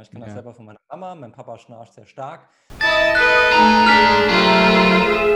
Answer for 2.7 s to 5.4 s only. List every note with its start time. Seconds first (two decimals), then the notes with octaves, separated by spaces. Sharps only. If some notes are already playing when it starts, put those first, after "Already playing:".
2.81 E4 D#5 A5 A6
3.15 A4 B4 F#6 B6
3.52 G#2 A3 D#4 G#5 A#5
3.86 D4 G#4 F6 B6
4.29 F#3 A3 F4 G4 A#4 C5 E5
5.02 G#4 E5 E7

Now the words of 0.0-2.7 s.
Ich kann ja. das selber von meiner Mama, mein Papa schnarcht sehr stark.